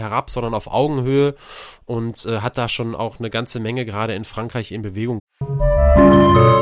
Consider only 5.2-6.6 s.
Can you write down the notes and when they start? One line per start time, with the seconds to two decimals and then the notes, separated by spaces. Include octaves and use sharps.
5.41 C#3
5.60 F1 D5 B5
5.76 C#2 E5
5.96 C#3 G3 C#4 F4 C6
6.13 G2 G7
6.35 B2 A4 C#5 D#6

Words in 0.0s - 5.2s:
herab, sondern auf Augenhöhe und äh, hat da schon auch eine ganze Menge gerade in Frankreich in Bewegung